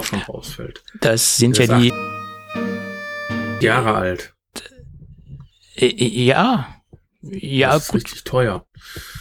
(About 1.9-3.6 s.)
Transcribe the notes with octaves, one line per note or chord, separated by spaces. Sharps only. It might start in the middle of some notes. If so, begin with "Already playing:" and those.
Already playing: G#2 G3 A#3 D#4 A#4 D#5
D#5
G#2 G3 A#3 D#4 A#4 D5
G#2 G3 A#3 D#4 A#4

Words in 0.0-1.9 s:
schon rausfällt. Das sind das ja die.